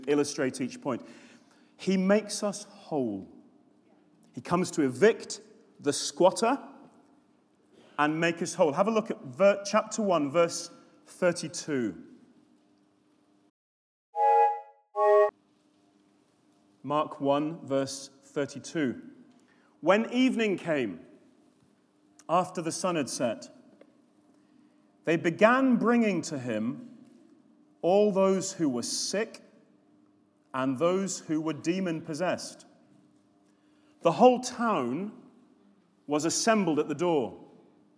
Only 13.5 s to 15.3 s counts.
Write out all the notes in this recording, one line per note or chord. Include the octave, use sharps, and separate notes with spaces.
A#4 C#5 E5 G#5
G#4 D#5 G#5 C#6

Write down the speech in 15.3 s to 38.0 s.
Mark 1, verse 32. When evening came, after the sun had set, they began bringing to him all those who were sick and those who were demon possessed. The whole town was assembled at the door,